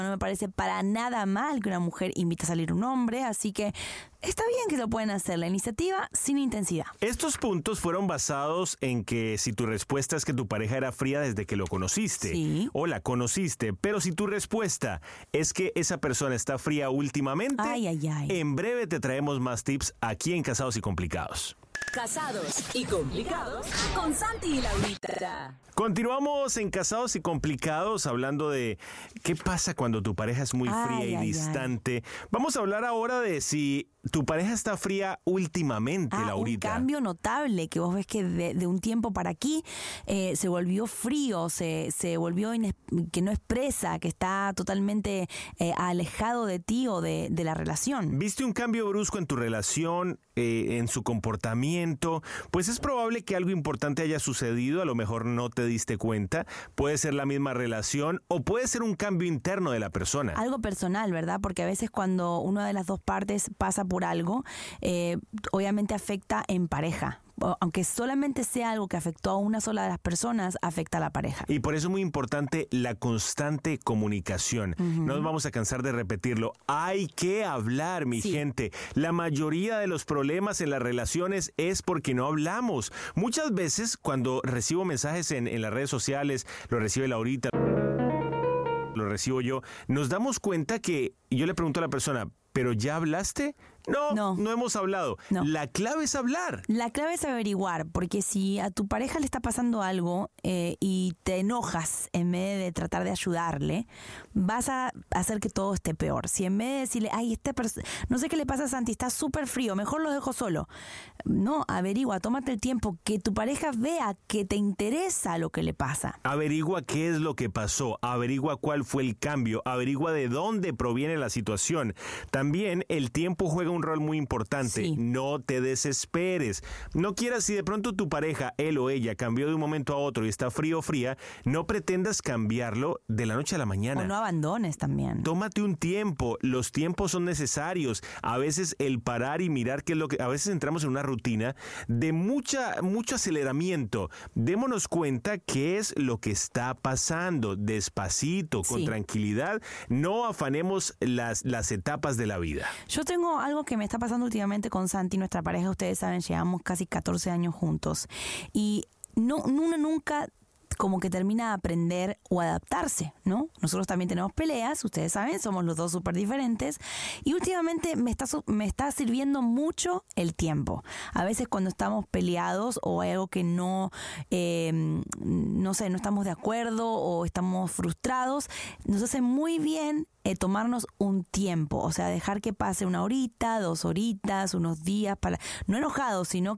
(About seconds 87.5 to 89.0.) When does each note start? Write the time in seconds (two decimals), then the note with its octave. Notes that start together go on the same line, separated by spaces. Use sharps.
87.53 C#2 C#3 E3 A#3
87.66 G3
87.76 G#3
87.99 B3
88.10 D#4
88.21 A#4
88.32 A#4
88.43 B4
88.66 A#4